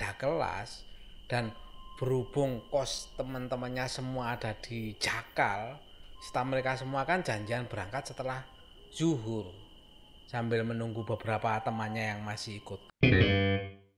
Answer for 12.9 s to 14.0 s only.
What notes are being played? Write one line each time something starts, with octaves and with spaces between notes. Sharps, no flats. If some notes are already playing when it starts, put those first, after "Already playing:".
B2
F#2
G2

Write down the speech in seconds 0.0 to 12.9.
ada kelas dan berhubung kos teman-temannya semua ada di Jakal setelah mereka semua kan janjian berangkat setelah zuhur sambil menunggu beberapa temannya yang masih ikut